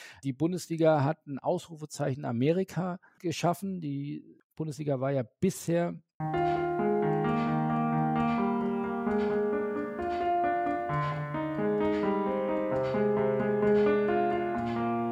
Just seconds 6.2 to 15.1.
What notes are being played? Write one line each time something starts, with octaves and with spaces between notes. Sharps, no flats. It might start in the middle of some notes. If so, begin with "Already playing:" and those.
Already playing: D#3
F4
F4
G#3
D#3
A#3
D#3
A#3
D#3
A#3
G3
G3
A#3
G#3
G#3
D4
D4
F4
F4
D4
D4
D3
D3
D#4
G#3
D#4
G3
C4
D#4
C3
G#3
C3
G#3
G#3
D4
F4
F4
A#2
A#3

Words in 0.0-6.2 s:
Die Bundesliga hat ein Ausrufezeichen Amerika geschaffen. Die Bundesliga war ja bisher